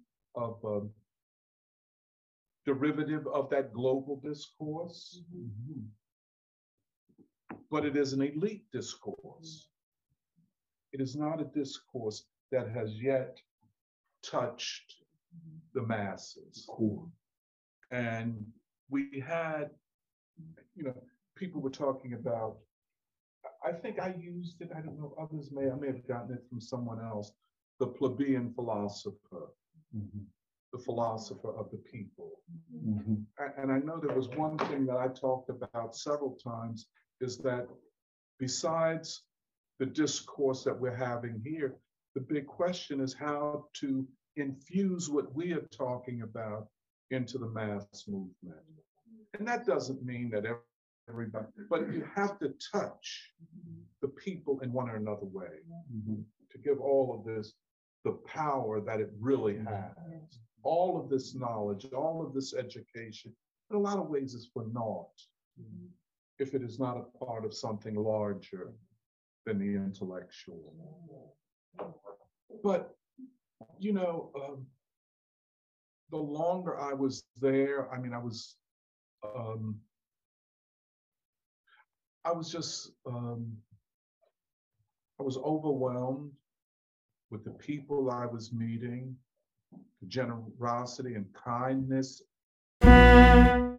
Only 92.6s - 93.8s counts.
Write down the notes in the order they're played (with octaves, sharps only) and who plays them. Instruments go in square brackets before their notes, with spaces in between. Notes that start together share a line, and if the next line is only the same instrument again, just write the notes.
[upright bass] A#1 F3 [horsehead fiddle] B3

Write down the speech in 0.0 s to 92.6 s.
of um, derivative of that global discourse, but it is an elite discourse. It is not a discourse that has yet touched the masses. And we had, you know, people were talking about, I think I used it, I don't know, others may, I may have gotten it from someone else, the plebeian philosopher. the philosopher of the people. Mhm. And I know there was one thing that I talked about several times is that besides the discourse that we're having here, the big question is how to infuse what we are talking about into the mass movement. And that doesn't mean that everybody, but you have to touch the people in one or another way to give all of this the power that it really has. All of this knowledge, all of this education, in a lot of ways is for naught if it is not a part of something larger than the intellectual. But, you know, um, the longer I was there, I mean, I was, um, I was just, um, I was overwhelmed with the people I was meeting, the generosity and kindness